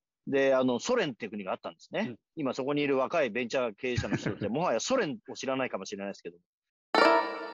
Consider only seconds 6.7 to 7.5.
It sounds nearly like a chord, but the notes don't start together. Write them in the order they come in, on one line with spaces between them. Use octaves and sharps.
A4 A#4 D5 E4